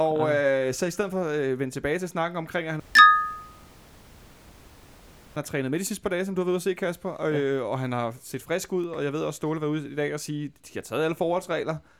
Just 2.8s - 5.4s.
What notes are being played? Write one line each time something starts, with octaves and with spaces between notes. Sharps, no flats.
D#6 G#6 A6